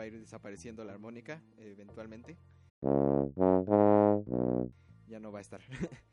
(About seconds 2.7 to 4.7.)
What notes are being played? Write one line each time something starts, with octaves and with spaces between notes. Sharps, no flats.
C#2
F#2
G#2
B1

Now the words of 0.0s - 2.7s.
a ir desapareciendo la armónica eh, eventualmente.